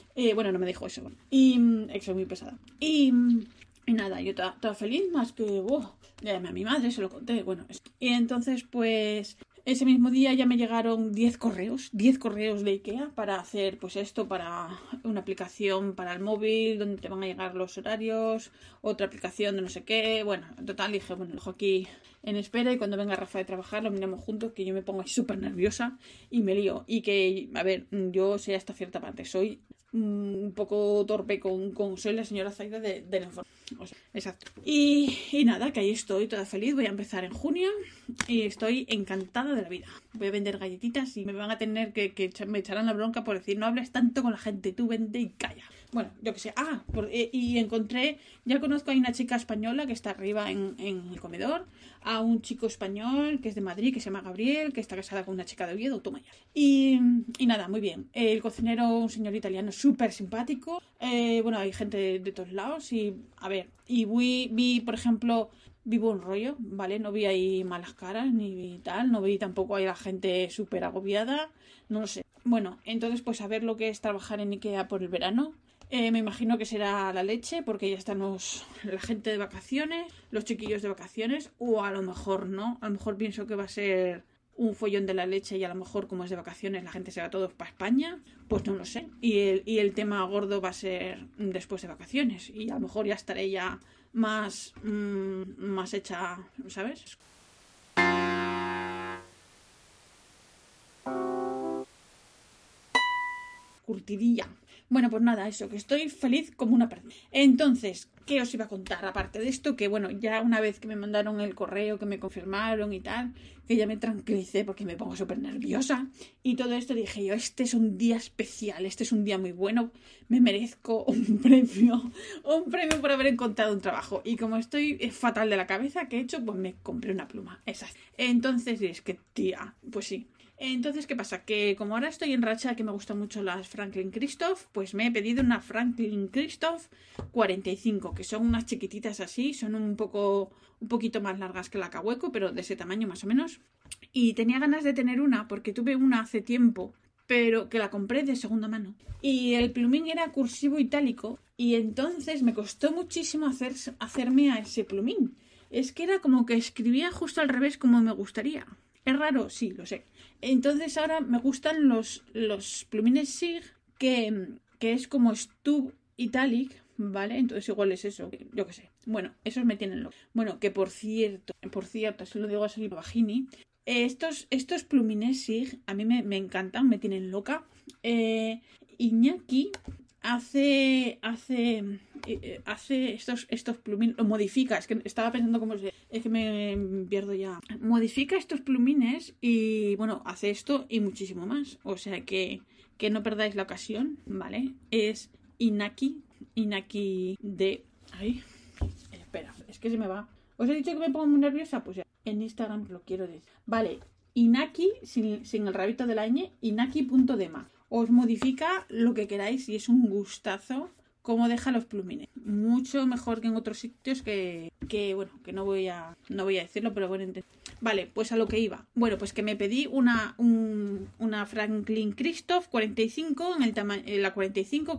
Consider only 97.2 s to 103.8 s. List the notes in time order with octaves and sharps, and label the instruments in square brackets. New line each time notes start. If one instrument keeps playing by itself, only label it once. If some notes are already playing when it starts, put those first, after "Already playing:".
[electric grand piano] F#2 F4 A6 C7
[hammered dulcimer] C3 C#6 [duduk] F#4
[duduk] E4
[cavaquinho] B5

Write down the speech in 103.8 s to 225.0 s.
Curtidilla. Bueno, pues nada, eso, que estoy feliz como una perna. Entonces, ¿qué os iba a contar? Aparte de esto, que bueno, ya una vez que me mandaron el correo, que me confirmaron y tal, que ya me tranquilicé porque me pongo súper nerviosa. Y todo esto dije yo, este es un día especial, este es un día muy bueno, me merezco un premio, un premio por haber encontrado un trabajo. Y como estoy fatal de la cabeza, que he hecho? Pues me compré una pluma. Entonces, es que, tía, pues sí, entonces, ¿qué pasa? Que como ahora estoy en racha que me gustan mucho las Franklin Christoph, pues me he pedido una Franklin Christoph 45, que son unas chiquititas así, son un poco un poquito más largas que la Cahueco, pero de ese tamaño más o menos. Y tenía ganas de tener una porque tuve una hace tiempo pero que la compré de segunda mano. Y el plumín era cursivo itálico y entonces me costó muchísimo hacer, hacerme a ese plumín. Es que era como que escribía justo al revés como me gustaría. Es raro, sí, lo sé. Entonces ahora me gustan los, los plumines SIG que, que es como Stub Italic, ¿vale? Entonces igual es eso, yo qué sé. Bueno, esos me tienen loco. Bueno, que por cierto, por cierto, así lo digo a Sally Bajini, estos, estos plumines SIG a mí me, me encantan, me tienen loca. Eh, Iñaki hace hace eh, hace estos estos plumines lo modifica es que estaba pensando cómo se es que me pierdo ya. Modifica estos plumines y bueno hace esto y muchísimo más. O sea que que no perdáis la ocasión vale es Inaki Inaki de ay espera es que se me va. Os he dicho que me pongo muy nerviosa pues ya en Instagram lo quiero decir. Vale Inaki sin, sin el rabito del año Inaki.dema os modifica lo que queráis y es un gustazo cómo deja los plumines. Mucho mejor que en otros sitios que, que bueno, que no voy a no voy a decirlo, pero bueno, Vale, pues a lo que iba. Bueno, pues que me pedí una, una Franklin Christoph 45 en el tamaño la 45,